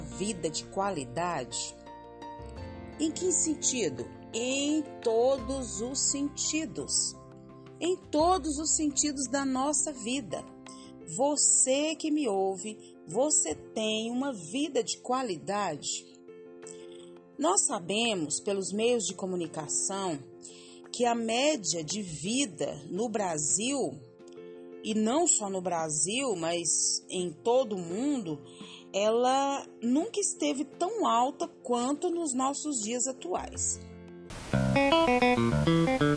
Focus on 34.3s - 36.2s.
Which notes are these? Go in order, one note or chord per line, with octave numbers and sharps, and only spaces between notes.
C2
C#4
E4
B3
B3
A#2
D2
E3
C4
D3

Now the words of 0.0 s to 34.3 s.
vida de qualidade? Em que sentido? Em todos os sentidos. Em todos os sentidos da nossa vida. Você que me ouve, você tem uma vida de qualidade? Nós sabemos pelos meios de comunicação que a média de vida no Brasil, e não só no Brasil, mas em todo o mundo, ela nunca esteve tão alta quanto nos nossos dias atuais.